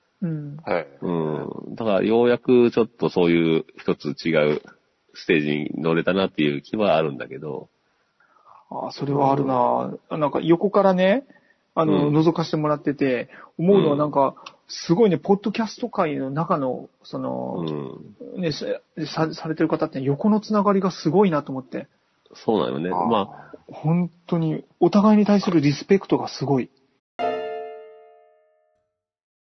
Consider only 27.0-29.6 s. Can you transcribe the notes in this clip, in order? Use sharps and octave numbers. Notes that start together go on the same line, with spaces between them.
A4 D#5 F5